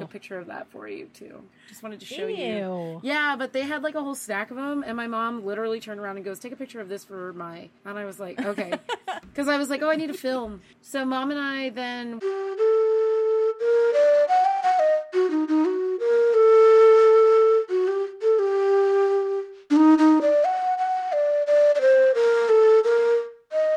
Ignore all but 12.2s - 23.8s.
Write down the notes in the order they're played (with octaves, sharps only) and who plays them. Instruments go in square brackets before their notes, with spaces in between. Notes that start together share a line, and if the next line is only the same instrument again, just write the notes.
[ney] G4
A4
A#4
D5
F#5
G5
F#5
D#5
F#4
D#4
D#4
F#4
A#4
A4
F#4
G4
A4
G4
D4
D#4
D#4
D5
F#5
F#5
D5
D5
D5
C5
A#4
A4
A#4
D#5